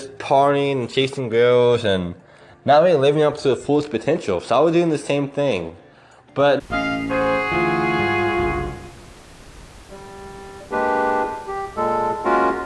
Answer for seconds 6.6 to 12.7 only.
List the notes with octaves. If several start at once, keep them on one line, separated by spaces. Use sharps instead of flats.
A1 C#4 D#5 F5
F#4 G#4 C5
D2 E3 F4
G#2 G3
F#1 C2 G2
G3
G#3 A#3 D4 G4 B4
G4
A#2 G#3 A4
G#3 A#3 C#4 F4 F#4 A#4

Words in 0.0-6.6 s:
just partying and chasing girls and not really living up to the fullest potential. So I was doing the same thing. But